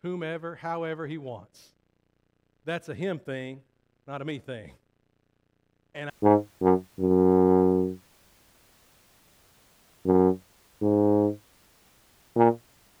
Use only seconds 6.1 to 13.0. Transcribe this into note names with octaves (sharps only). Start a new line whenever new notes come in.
G#2
F#2
F#2
F#2
G#2
A#2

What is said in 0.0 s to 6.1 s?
whomever however he wants. That's a him thing, not a me thing. And